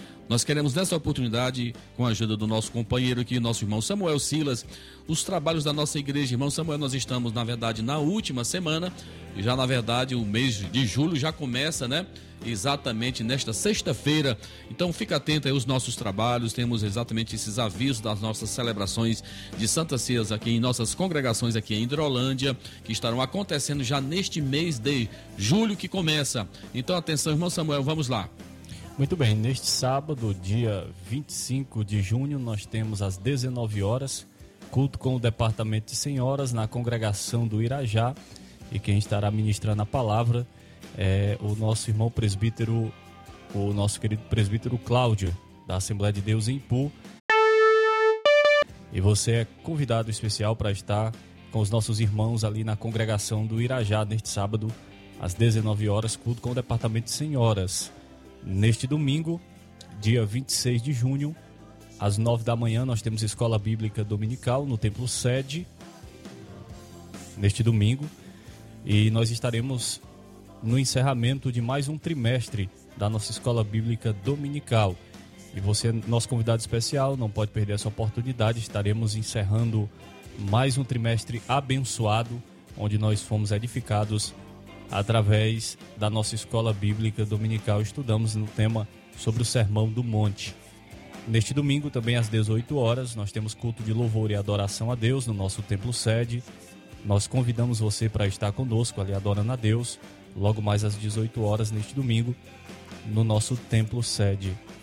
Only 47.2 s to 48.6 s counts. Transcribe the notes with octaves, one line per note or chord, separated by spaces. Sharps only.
A4
D5
D5